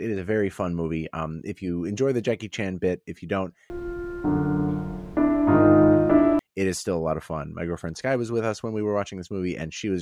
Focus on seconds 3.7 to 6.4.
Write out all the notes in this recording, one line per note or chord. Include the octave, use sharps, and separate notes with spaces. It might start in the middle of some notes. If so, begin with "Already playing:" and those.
Already playing: F4
F#2 D3
D4 E4
G#2 D#3 D#4 F4
D4 E4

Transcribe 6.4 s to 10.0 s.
it is still a lot of fun. My girlfriend Sky was with us when we were watching this movie, and she was